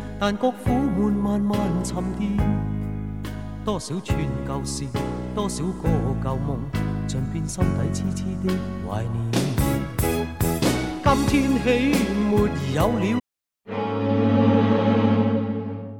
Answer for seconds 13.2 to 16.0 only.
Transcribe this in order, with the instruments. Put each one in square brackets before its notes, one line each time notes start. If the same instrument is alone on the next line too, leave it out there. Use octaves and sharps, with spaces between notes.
[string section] G#2 F#3 A3 A#3 C#4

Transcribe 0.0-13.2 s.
但觉苦闷慢慢沉淀。多少串旧事，多少个旧梦，尽变心底痴痴的怀念。今天起没有了